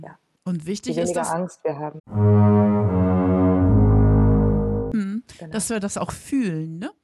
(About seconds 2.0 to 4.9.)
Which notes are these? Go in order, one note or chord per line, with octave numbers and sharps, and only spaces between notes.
G#2
F#2
G#1